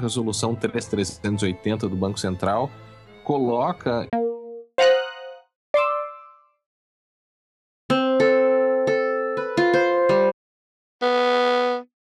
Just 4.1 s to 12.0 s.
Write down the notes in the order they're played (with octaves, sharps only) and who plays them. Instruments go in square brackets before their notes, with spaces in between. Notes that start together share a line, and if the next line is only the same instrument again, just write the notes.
[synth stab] A#3
C5 F5 F#5 A#5 D#6 F#6
D5 C6 D6 E6
[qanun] C4
A4
A4
B4
F4
C5
G3
[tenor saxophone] B3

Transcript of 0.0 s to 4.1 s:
resolução 3380 do Banco Central coloca